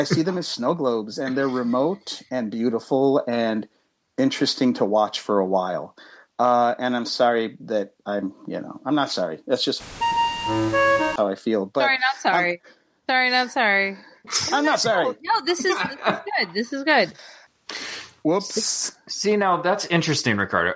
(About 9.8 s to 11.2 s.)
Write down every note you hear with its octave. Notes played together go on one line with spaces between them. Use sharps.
A#5
A#5
A2
C#5
D#4